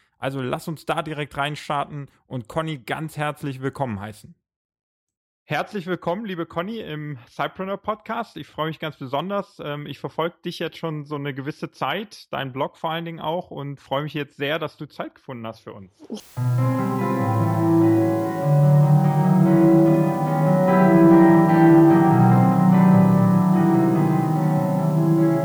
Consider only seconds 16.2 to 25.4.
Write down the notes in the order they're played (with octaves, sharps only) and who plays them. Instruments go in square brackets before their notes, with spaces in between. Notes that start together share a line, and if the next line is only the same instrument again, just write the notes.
[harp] B2
G#3 C4
G3
C4 F4 G#4 B4
A2
E3 A3
A#3
C#4 F#4 B4
G#3
C#4 F#4
D3
F#3 A#3
D#3
F#3 A#3 D#4
E3
G#3 C#4 F#4 B4
G3
B3 D4 F4
D#3
G#3 C#4
F#3
B3 E4 G4 B4
F3
A3 D4 G4 A#4
E3
A3 D4 G4
D#3
F#3 A#3 D#4
B2
G#3 C4
F#3
A3 D4 G4 B4
A#2
F#3 A3
E3
G3 A#3 D#4 F#4
C3
D#3 G#3 B3
F#3
A3 C#4
C3
E3 G3
G#3
C#4 E4 G#4